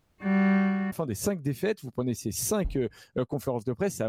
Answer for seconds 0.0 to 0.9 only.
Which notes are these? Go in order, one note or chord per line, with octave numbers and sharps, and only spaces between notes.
G3 F#4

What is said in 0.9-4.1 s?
fin des cinq défaites, vous prenez ces cinq euh, euh, conférences de presse, c'est à